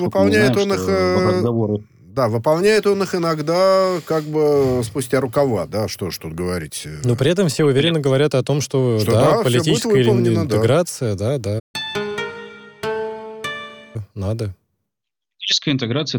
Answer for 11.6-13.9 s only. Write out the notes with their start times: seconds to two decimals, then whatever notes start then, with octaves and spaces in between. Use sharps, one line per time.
11.75 A5
11.95 G#3
12.18 A#4
12.83 A3
13.44 D5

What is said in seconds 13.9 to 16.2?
да, надо. Политическая интеграция